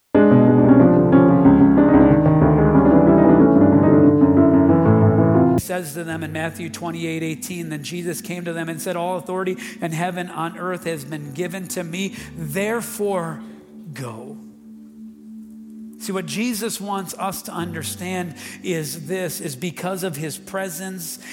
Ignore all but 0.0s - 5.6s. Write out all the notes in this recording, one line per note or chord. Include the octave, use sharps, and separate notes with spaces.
G#3 D4
B2
G#3 D4
C2 D4
C#4
F3 D4
D3
F3 C#4
F3
C#2
C#2
G#3 D4
D#4
C#2
D4
D#3
D#3
D2
G#3
G3 C#4
D4
E3
D4
G3 E4
D#4
E3
D4
A3 C#4
G2
D4
D3 D4
D3 D#4
D4
D3
F#2
F#2 E4
F#2
E3
A2
A2
E3
C3 F4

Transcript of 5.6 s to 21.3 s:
says to them in Matthew 28 18, Then Jesus came to them and said, All authority in heaven on earth has been given to me, therefore go. See, what Jesus wants us to understand is this is because of his presence